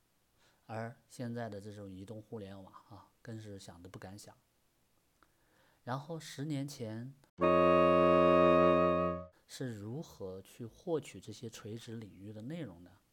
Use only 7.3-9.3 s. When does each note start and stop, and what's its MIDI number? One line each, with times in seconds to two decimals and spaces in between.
7.41 9.24 41
7.41 9.24 73
7.41 9.24 75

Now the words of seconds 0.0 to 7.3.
而现在的这种移动互联网啊，更是想都不敢想。然后十年前